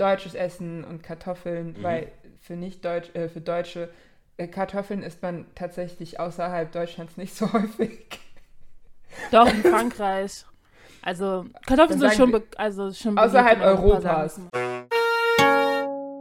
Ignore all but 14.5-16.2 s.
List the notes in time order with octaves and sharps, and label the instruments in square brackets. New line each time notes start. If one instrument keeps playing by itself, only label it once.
[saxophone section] B2
A#4
[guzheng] C#4 C#5